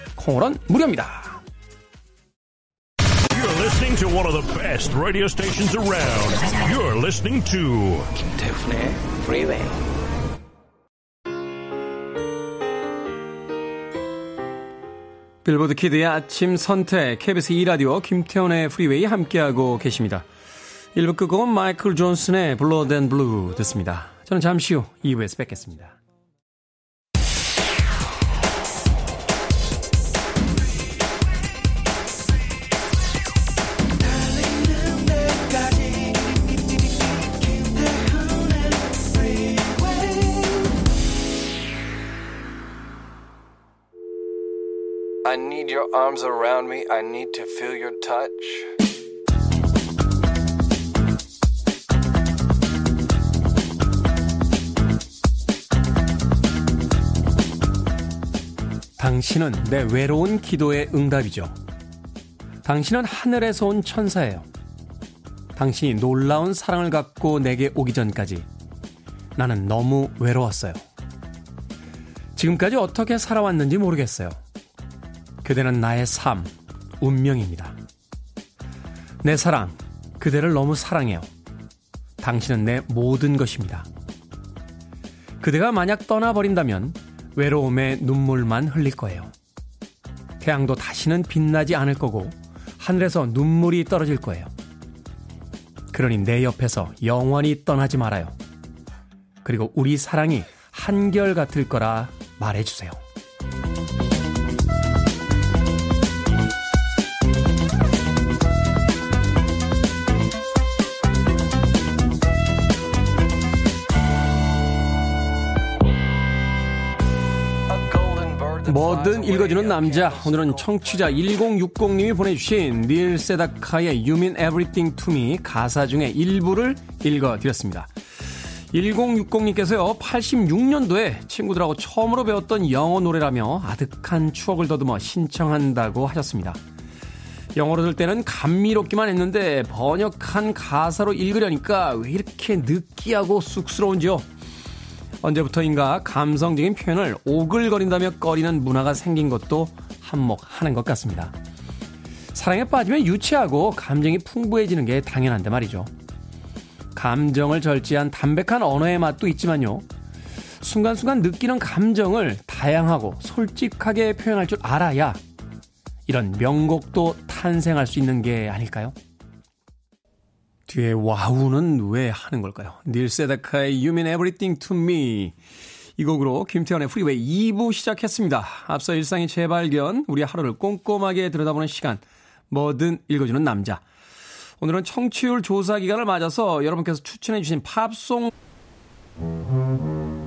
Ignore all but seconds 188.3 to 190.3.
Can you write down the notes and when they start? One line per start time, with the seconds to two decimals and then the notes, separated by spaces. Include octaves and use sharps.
189.18 E2
189.48 C3
189.81 D#2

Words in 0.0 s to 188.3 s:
콩으로는 무료입니다. Listening to one of the best radio stations around. You're listening to 김태훈의 Freeway. 빌보드 Kid의 아침 선택 KBS 2 라디오 김태훈의 프리웨이 함께하고 계십니다. 1부 끝곡은 마이클 존슨의 Bluer Than Blue 듣습니다. 저는 잠시 후 2부에서 뵙겠습니다. I need your arms around me. I need to feel your touch. 당신은 내 외로운 기도의 응답이죠. 당신은 하늘에서 온 천사예요. 당신이 놀라운 사랑을 갖고 내게 오기 전까지 나는 너무 외로웠어요. 지금까지 어떻게 살아왔는지 모르겠어요. 그대는 나의 삶, 운명입니다. 내 사랑, 그대를 너무 사랑해요. 당신은 내 모든 것입니다. 그대가 만약 떠나버린다면 외로움에 눈물만 흘릴 거예요. 태양도 다시는 빛나지 않을 거고 하늘에서 눈물이 떨어질 거예요. 그러니 내 옆에서 영원히 떠나지 말아요. 그리고 우리 사랑이 한결 같을 거라 말해주세요. 뭐든 읽어주는 남자. 오늘은 청취자 1060님이 보내주신 닐 세다카의 You Mean Everything to Me 가사 중에 일부를 읽어드렸습니다. 1060님께서요, 86년도에 친구들하고 처음으로 배웠던 영어 노래라며 아득한 추억을 더듬어 신청한다고 하셨습니다. 영어로 들 때는 감미롭기만 했는데 번역한 가사로 읽으려니까 왜 이렇게 느끼하고 쑥스러운지요? 언제부터인가 감성적인 표현을 오글거린다며 꺼리는 문화가 생긴 것도 한몫하는 것 같습니다. 사랑에 빠지면 유치하고 감정이 풍부해지는 게 당연한데 말이죠. 감정을 절제한 담백한 언어의 맛도 있지만요. 순간순간 느끼는 감정을 다양하고 솔직하게 표현할 줄 알아야 이런 명곡도 탄생할 수 있는 게 아닐까요? 뒤에 wow는 왜 하는 걸까요? 닐 세다카의 You Mean Everything to Me 이 곡으로 김태훈의 프리웨이 2부 시작했습니다. 앞서 일상의 재발견, 우리 하루를 꼼꼼하게 들여다보는 시간, 뭐든 읽어주는 남자. 오늘은 청취율 조사 기간을 맞아서 여러분께서 추천해주신 팝송